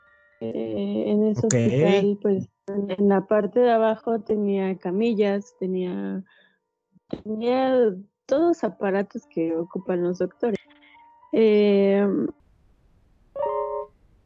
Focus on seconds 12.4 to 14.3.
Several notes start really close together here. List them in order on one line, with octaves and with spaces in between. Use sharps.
C#5 D5 A#5 G#4 C6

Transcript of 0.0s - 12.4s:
Eh, en ese hospital, pues, en la parte de abajo tenía camillas, tenía, tenía todos aparatos que ocupan los doctores. Eh,